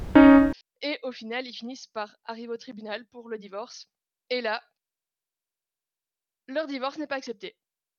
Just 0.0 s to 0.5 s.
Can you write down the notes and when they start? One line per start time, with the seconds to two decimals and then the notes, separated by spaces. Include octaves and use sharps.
0.15 C#4 D#4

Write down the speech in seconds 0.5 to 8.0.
Et au final, ils finissent par arriver au tribunal pour le divorce. Et là, leur divorce n'est pas accepté.